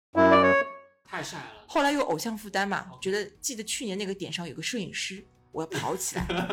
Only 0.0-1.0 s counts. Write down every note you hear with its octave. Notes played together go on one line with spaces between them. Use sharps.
F#2 E4
D5
C#5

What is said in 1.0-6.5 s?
太晒了，后来有偶像负担嘛，觉得记得去年那个点上有个摄影师，我要跑起来。